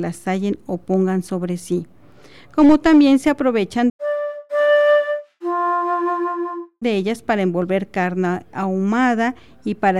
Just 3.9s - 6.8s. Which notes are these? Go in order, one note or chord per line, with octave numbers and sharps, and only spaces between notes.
D5
D5
F4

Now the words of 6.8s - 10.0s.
de ellas para envolver carne ahumada y para